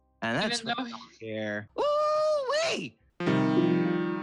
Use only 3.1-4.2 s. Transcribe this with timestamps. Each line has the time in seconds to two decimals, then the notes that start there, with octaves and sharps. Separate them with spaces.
3.20 F3
3.26 C3 D#3 G3
3.57 F3
3.85 F4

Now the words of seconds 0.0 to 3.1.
And that's Even though- what I here. Ooh wee!